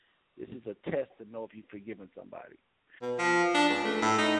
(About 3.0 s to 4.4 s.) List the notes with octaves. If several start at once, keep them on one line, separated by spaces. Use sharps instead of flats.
B2
F3
D4
C#2
A3
A2
D#4